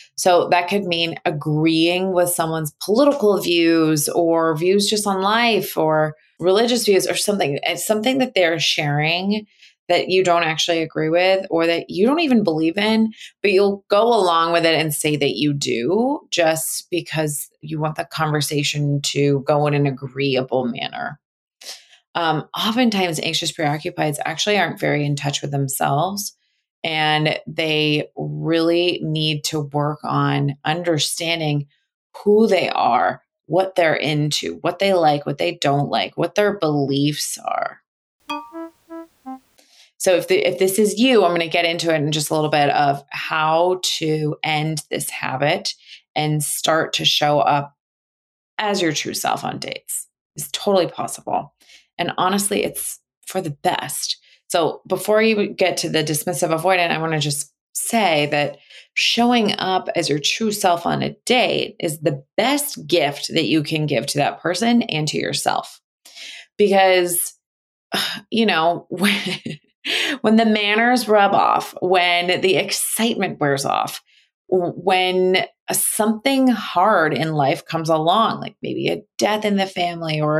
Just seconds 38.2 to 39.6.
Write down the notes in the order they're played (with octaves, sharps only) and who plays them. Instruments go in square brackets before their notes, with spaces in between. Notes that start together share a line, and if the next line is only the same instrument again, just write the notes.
[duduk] D4 [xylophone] A#5 D6
[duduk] E4
E4
C4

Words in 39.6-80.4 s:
So if the, if this is you, I'm going to get into it in just a little bit of how to end this habit and start to show up as your true self on dates. It's totally possible. And honestly, it's for the best. So before you get to the dismissive avoidant, I want to just say that showing up as your true self on a date is the best gift that you can give to that person and to yourself. Because, you know, when, when the manners rub off, when the excitement wears off, when something hard in life comes along, like maybe a death in the family or